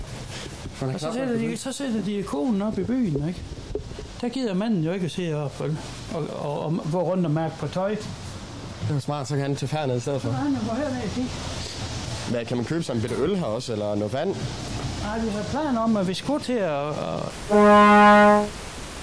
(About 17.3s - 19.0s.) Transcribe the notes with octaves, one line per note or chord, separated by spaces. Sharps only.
G#3